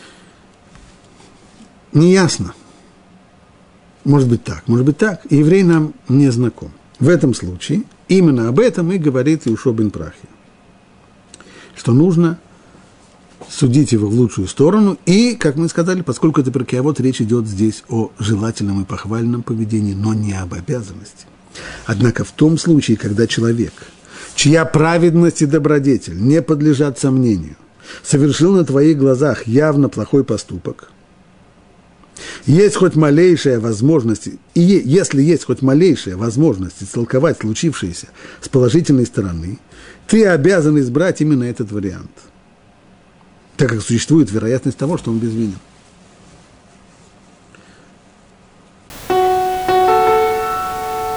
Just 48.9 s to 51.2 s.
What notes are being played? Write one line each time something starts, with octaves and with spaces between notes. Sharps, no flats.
F#4
F#4
A4
A4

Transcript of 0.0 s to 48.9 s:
Неясно. Может быть так, может быть так. И еврей нам не знаком. В этом случае именно об этом и говорит Иушо бен Прахи. Что нужно судить его в лучшую сторону. И, как мы сказали, поскольку это вот речь идет здесь о желательном и похвальном поведении, но не об обязанности. Однако в том случае, когда человек, чья праведность и добродетель не подлежат сомнению, совершил на твоих глазах явно плохой поступок, есть хоть малейшая возможность, и если есть хоть малейшая возможность истолковать случившееся с положительной стороны, ты обязан избрать именно этот вариант, так как существует вероятность того, что он безвинен.